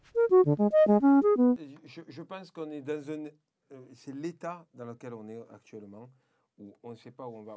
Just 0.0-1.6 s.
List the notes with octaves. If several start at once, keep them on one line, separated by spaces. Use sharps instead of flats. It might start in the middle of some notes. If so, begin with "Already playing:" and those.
A#4
F#4
D3
G#3
D#5
G#3
C#4
G#4
B3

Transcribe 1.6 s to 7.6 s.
je, je pense qu'on est dans un. euh, C'est l'état dans lequel on est actuellement, où on ne sait pas où on va.